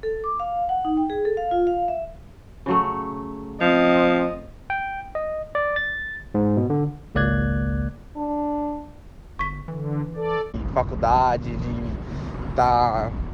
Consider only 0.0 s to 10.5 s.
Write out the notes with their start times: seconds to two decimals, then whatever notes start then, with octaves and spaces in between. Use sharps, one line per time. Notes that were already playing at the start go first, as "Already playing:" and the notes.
0.03 A4
0.24 D6
0.40 F5
0.69 F#5
0.85 D#4
0.97 G5
1.10 G#4
1.25 A4
1.37 F5
1.51 F4
1.67 F5
1.88 E5
2.66 C#3 F#3 A3
3.61 F3 C4 D#5
4.70 G5
5.15 D#5
5.55 D5
5.76 A6
6.34 G#2
6.57 B2
6.70 D3
7.15 G#1 C#2 A#3 D5 F#6 G#6
8.17 D4
9.39 G1 C#6 B6
9.68 D3 E3
10.15 A4 D5